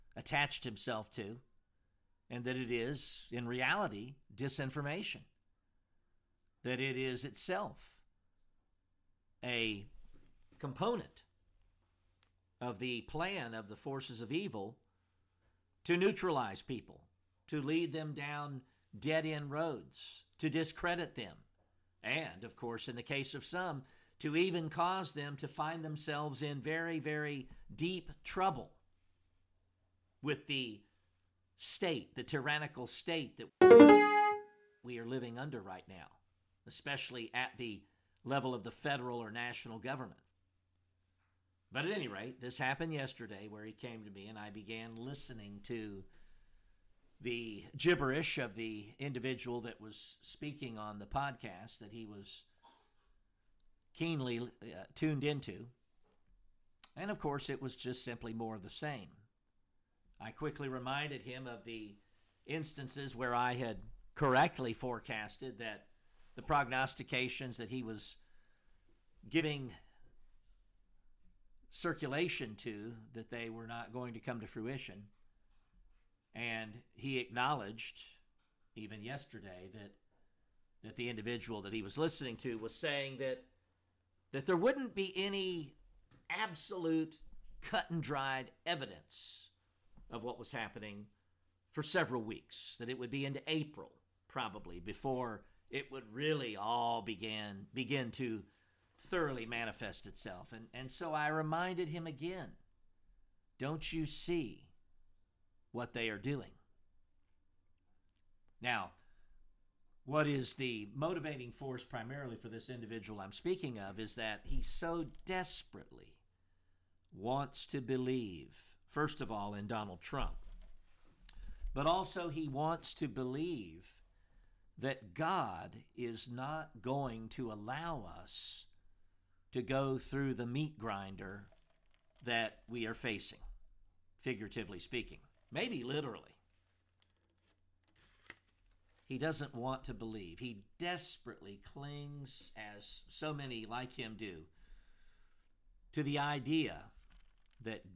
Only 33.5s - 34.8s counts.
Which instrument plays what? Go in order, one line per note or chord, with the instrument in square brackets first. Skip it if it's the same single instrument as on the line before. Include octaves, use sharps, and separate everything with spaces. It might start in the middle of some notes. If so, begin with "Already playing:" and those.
[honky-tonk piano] F#4
A#3
D4
G#4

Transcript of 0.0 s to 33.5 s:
attached himself to, and that it is, in reality, disinformation. That it is itself a component of the plan of the forces of evil to neutralize people, to lead them down dead end roads, to discredit them, and, of course, in the case of some, to even cause them to find themselves in very, very deep trouble with the state, the tyrannical state that